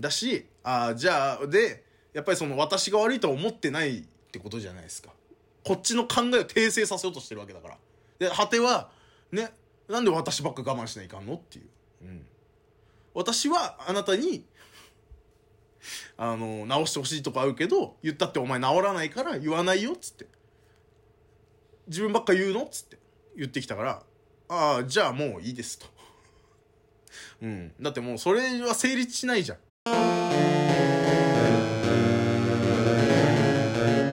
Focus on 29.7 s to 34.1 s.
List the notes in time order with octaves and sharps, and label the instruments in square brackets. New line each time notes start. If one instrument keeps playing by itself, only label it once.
[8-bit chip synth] A#3
F3 A3
D3 F3
C#3 E3
D3
C#3 E3
A#2
A2
G2 A#2
G2
A2
A#2
A2 C#3
E3
A#2 D3
A2 C#3
A2
A#2
C#3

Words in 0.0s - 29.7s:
だし、ああ、じゃあ、で、やっぱりその私が悪いとは思ってないってことじゃないですか。こっちの考えを訂正させようとしてるわけだから。で、果ては、ね、なんで私ばっか我慢しないかんのっていう。うん。私はあなたに、あの、直してほしいとこあるけど、言ったってお前治らないから言わないよ、つって。自分ばっか言うのつって言ってきたから、ああ、じゃあもういいですと。うん。だってもうそれは成立しないじゃん。